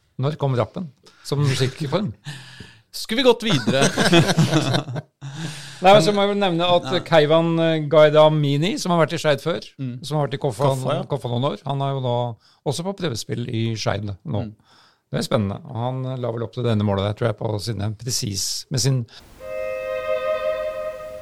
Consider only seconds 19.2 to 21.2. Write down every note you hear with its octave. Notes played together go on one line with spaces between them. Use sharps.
C5 D#5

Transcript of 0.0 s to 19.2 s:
Når kom rappen? Som musikkform? Skulle vi gått videre? Nei, men Så må jeg vel nevne at Keivan Gaidamini, som har vært i Skeid før, som har vært i Koffa, Koffa, ja. Koffa noen år, han er jo da også på prøvespill i Skeid nå. Det er spennende. Han la vel opp til denne målet der, tror jeg, på sine presis, med sin